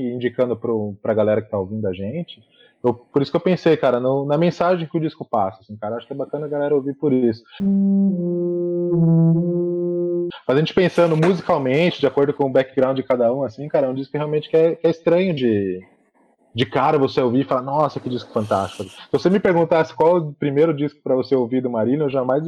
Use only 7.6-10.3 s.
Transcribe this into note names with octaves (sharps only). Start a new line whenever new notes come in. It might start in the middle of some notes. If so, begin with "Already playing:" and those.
Already playing: G3
F3
E3
F3